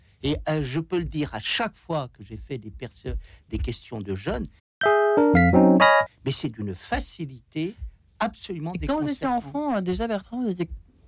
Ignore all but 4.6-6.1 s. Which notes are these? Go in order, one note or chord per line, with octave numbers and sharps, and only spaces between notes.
G#4 E5 G6
D4 A#4
F2 F5 B6
F#3 C4 C#4 D#4
C#5 D#5 G#5 B5 F6 A#6